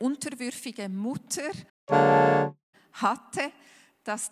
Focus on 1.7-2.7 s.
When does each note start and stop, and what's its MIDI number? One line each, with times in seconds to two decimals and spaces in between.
1.90 2.43 50
1.90 2.43 54
1.90 2.43 56
1.90 2.43 58
1.90 2.43 73
1.90 2.43 81